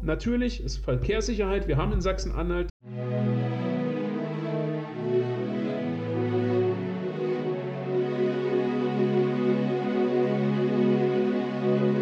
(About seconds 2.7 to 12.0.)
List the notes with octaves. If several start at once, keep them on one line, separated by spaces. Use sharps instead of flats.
B2 G#3 B3
B2 F#3 B3 E4
D#3 G#3 B3
D#3 A3 E4
D#3 A3
B2 A3 F#4
C#3 G#3 B3 E4
A2 E3 B3
A2 F#3 B3 F#4
C#3 F#3 A3
D#3 G#3 B3 F#4
C#3 F#3 A3
C#3 G#3 B3 F#4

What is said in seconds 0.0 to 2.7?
natürlich ist Verkehrssicherheit. Wir haben in Sachsen-Anhalt